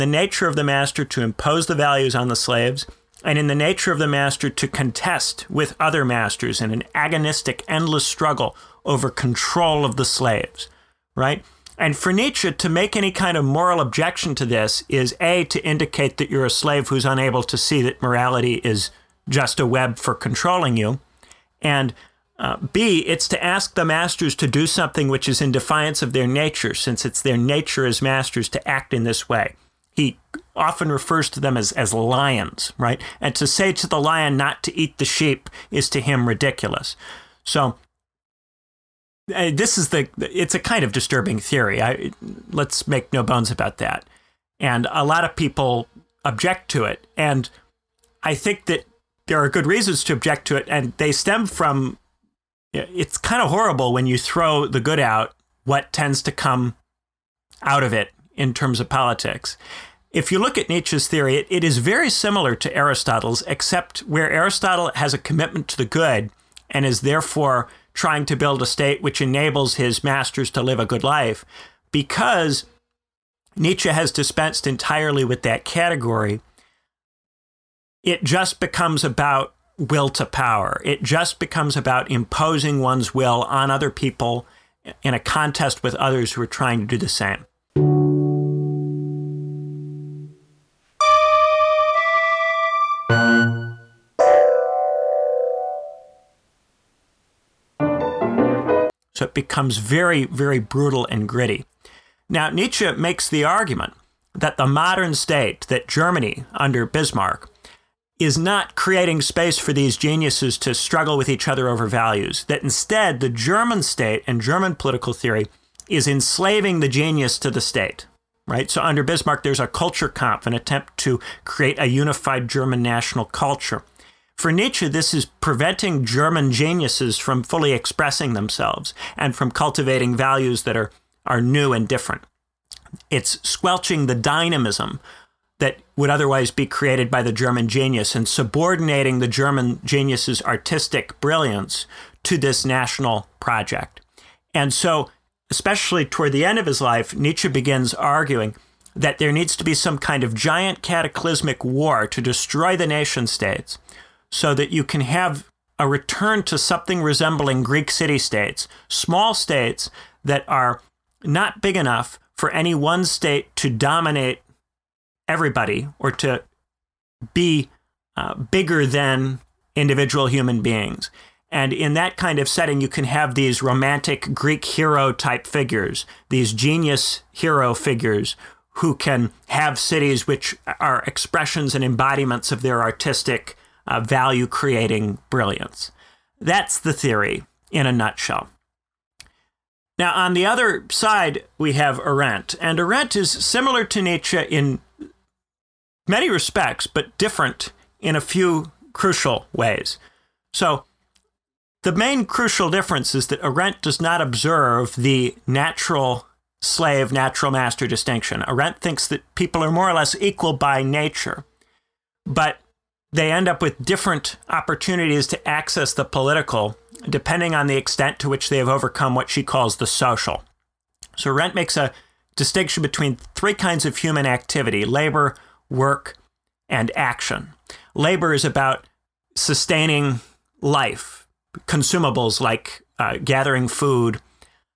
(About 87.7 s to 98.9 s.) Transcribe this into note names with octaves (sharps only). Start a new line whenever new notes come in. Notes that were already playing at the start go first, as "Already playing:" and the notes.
D3 F#4
D#5 D6
E5
A#2 F#6
B4 C5 D5 E5 F#5
F1 D#2 D4 D5
B4 A5
A#2 G3 E5
B2 B3 C4 D4
D#4 G#4 B4 D#5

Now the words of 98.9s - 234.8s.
So it becomes very, very brutal and gritty. Now, Nietzsche makes the argument that the modern state, that Germany under Bismarck, is not creating space for these geniuses to struggle with each other over values. That instead, the German state and German political theory is enslaving the genius to the state. Right? So, under Bismarck, there's a Kulturkampf, an attempt to create a unified German national culture. For Nietzsche, this is preventing German geniuses from fully expressing themselves and from cultivating values that are, are new and different. It's squelching the dynamism that would otherwise be created by the German genius and subordinating the German genius's artistic brilliance to this national project. And so, especially toward the end of his life, Nietzsche begins arguing that there needs to be some kind of giant cataclysmic war to destroy the nation states so that you can have a return to something resembling Greek city states, small states that are not big enough for any one state to dominate everybody or to be uh, bigger than individual human beings. And in that kind of setting, you can have these romantic Greek hero type figures, these genius hero figures who can have cities which are expressions and embodiments of their artistic uh, value creating brilliance. That's the theory in a nutshell. Now, on the other side, we have Arendt, and Arendt is similar to Nietzsche in many respects, but different in a few crucial ways. So, the main crucial difference is that Arendt does not observe the natural slave, natural master distinction. Arendt thinks that people are more or less equal by nature, but they end up with different opportunities to access the political depending on the extent to which they have overcome what she calls the social. So Arendt makes a distinction between three kinds of human activity labor, work, and action. Labor is about sustaining life, consumables like uh, gathering food.